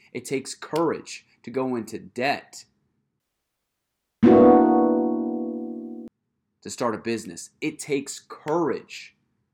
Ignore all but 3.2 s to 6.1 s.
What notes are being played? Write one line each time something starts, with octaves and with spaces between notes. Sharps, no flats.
A#3 B3 D4 E4 F#4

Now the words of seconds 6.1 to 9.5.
to start a business. It takes courage